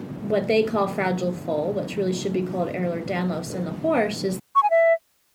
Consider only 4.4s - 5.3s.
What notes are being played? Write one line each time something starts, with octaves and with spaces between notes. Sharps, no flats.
C#6
G#5
E5